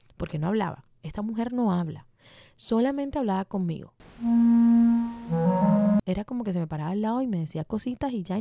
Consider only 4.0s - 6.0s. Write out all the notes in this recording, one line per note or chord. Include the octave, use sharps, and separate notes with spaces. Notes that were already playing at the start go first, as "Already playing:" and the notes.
A#3
E3
F#3
G#3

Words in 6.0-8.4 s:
Era como que se me paraba al lado y me decía cositas y ya y